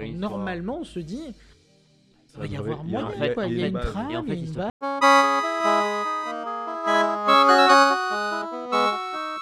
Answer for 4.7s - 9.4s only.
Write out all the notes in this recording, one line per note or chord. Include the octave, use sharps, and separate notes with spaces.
C#4
C#4 B5 D#6
G#4
E4
G#3
G#4
D#4
A#3
G#4
E4
G#3 G#5 B5
G#4
C#4 C#6 E6
F#4 F#6
E6
C#4 D#6 F#6
F#4
G#3
E4
B3
G#3 C#6 E6
F#4
D#4